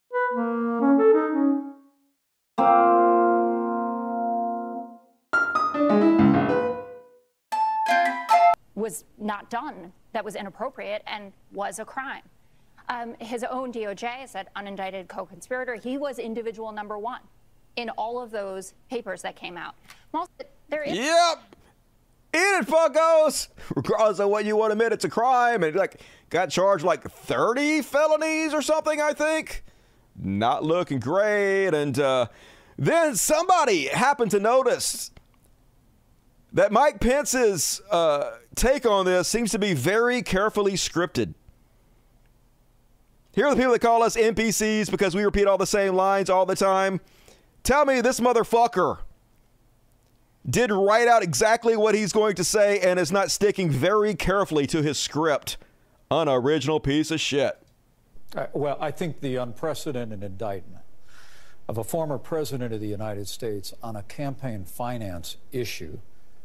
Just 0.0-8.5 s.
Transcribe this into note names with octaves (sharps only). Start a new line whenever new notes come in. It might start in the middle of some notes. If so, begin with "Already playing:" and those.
B4
A#3
C#4
A4
D#4
C#4
A#3 C4 F4
F6
D#6
D4
G#3
E4
C#2
A#1
B4
A5
C4 F4 G#5
B5
F5 G#5 A5 E6